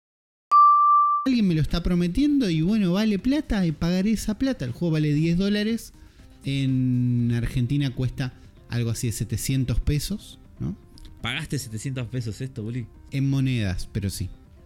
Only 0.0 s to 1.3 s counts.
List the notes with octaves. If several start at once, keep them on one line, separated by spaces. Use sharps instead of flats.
D6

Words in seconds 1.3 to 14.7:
alguien me lo está prometiendo y bueno, vale plata y pagaré esa plata. El juego vale 10 dólares. En Argentina cuesta algo así de 700 pesos, ¿no? ¿Pagaste 700 pesos esto, Bully? En monedas, pero sí.